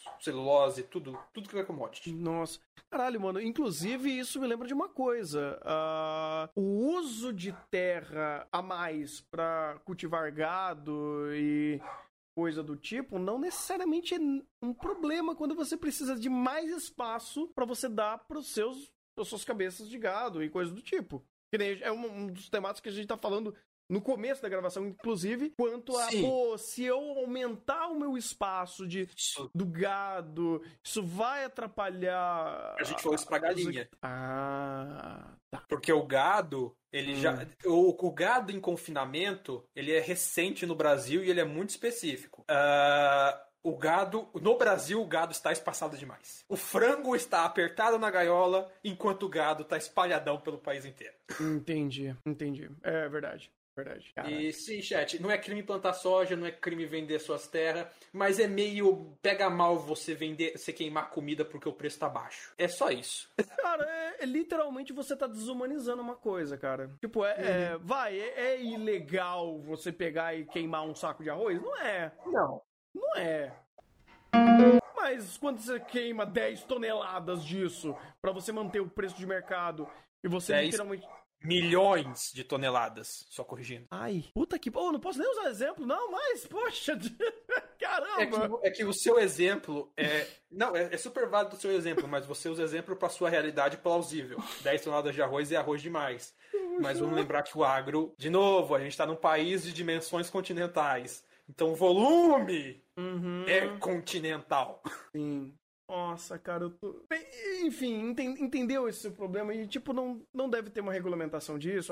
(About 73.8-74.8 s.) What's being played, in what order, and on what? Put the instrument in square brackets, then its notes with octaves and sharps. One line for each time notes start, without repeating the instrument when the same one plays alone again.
[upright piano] A#3
A#3
B3